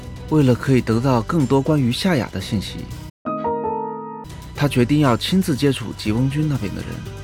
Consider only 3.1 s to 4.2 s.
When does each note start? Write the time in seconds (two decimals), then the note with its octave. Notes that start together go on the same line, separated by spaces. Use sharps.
3.25 D#3 A3 C4 D#5 D#6
3.44 A#4 A#5
3.63 A4 A5